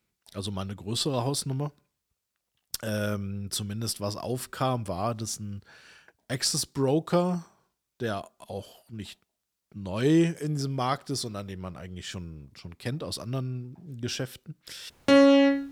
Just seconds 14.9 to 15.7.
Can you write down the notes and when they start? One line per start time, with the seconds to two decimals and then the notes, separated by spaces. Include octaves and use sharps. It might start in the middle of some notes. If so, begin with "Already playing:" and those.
15.08 C#4